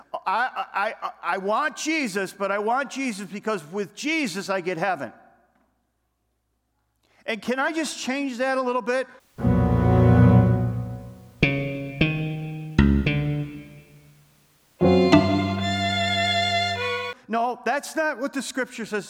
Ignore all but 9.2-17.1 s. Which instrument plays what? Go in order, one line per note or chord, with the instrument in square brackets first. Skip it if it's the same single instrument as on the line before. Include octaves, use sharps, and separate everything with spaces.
[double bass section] B1 F2 A#2 F#3 B3
[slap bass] C#3
D#3
C#2
D3
[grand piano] F#2 F#3 C4 [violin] F4 F5
[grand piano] G2 [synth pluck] D4 E5
[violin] F5 A6
B4 C#6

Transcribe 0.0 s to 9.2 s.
I, I, I, want Jesus, but I want Jesus because with Jesus I get heaven. And can I just change that a little bit?